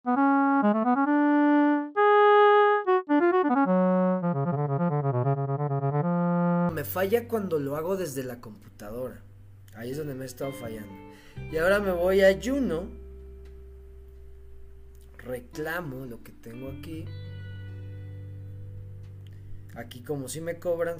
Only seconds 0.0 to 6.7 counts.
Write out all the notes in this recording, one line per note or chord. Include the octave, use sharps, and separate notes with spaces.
B3
C#4
G#3
A3
B3
C#4
D4
G#4
F#4
D4
F4
F#4
D4
B3
C#4
F#3
F3
C#3
F3
C#3
D3
C#3
F3
D3
C#3
B2
C#3
C#3
C#3
D3
C#3
C#3
D3
F3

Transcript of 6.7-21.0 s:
me falla cuando lo hago desde la computadora. Ahí es donde me he estado fallando. Y ahora me voy a Juno. Reclamo lo que tengo aquí. Aquí como si me cobran,